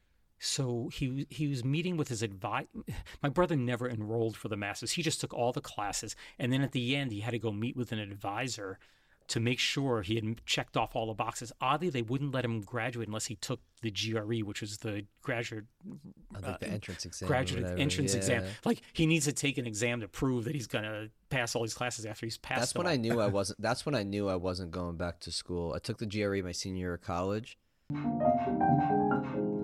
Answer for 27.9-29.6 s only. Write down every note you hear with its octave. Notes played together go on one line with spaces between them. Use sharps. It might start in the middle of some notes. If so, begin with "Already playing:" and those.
Already playing: D3
F3 A#3
D#5
C3 F5
G3 A#3 D#4
G5
D3 F5
G5
G#3 D4 G5
G#5
C3 F6
F3 G#3 C4 D#4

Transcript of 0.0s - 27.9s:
So he he was meeting with his advice. My brother never enrolled for the masters. He just took all the classes, and then at the end, he had to go meet with an advisor to make sure he had checked off all the boxes. Oddly, they wouldn't let him graduate unless he took the GRE, which was the graduate I think the entrance exam. graduate entrance Yeah. exam. Like he needs to take an exam to prove that he's gonna pass all these classes after he's passed. That's them when I knew I wasn't. That's when I knew I wasn't going back to school. I took the GRE my senior year of college.